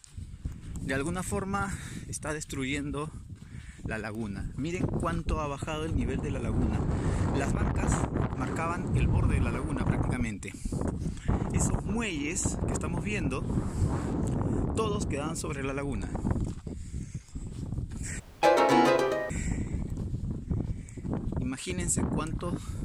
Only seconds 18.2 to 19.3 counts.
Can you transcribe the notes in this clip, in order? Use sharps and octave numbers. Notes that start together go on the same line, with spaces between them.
F4 B4 C5 D5 E5 G#5
A3 C#4 D#4 F4 A4 A#4
B3 C#4 E4 F4 A#4
F4 G#4 B4 C5 E5
G4
D#5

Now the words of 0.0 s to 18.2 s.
de alguna forma está destruyendo la laguna. Miren cuánto ha bajado el nivel de la laguna. Las bancas marcaban el borde de la laguna prácticamente. Esos muelles que estamos viendo, todos quedaban sobre la laguna.